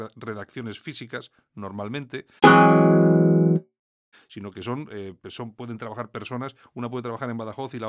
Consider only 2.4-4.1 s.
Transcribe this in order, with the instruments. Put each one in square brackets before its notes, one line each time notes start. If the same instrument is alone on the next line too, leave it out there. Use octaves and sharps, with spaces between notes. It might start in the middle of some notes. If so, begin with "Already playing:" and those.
[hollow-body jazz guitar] E3 F#3 G#3 C4 G#4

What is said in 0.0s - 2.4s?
redacciones físicas normalmente,